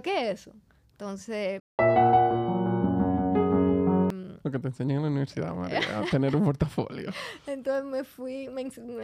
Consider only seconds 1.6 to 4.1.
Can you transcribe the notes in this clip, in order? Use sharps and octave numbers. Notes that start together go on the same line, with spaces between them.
A#2 E5
A#2 F#5
A#2 F#5
A#2
F#3
A#2
F#2
F#2
F#2
F#2 G#4
F#2
F#2
F#3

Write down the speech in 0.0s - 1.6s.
¿Qué es eso? Entonces...